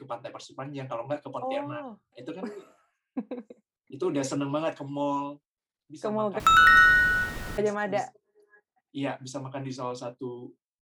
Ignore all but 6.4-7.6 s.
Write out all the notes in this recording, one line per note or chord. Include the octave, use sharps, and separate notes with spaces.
E6
F#6
A#6
F#6